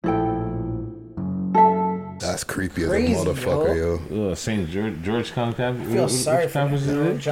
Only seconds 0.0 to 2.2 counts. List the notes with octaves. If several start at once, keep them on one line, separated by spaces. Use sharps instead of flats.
A#1 A2 F3 E4 A4 G5
F#2 C#3
A4 E5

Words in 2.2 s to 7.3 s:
That's creepy as Crazy, a motherfucker, yo. Ugh, St. George, Georgetown campus. I feel Which sorry for campus them, is yo.